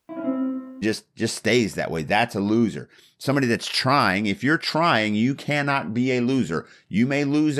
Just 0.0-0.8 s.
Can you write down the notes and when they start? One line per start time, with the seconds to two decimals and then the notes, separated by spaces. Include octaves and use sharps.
0.09 E4
0.17 C#4
0.24 C4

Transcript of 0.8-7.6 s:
just just stays that way. That's a loser. Somebody that's trying, if you're trying, you cannot be a loser. You may lose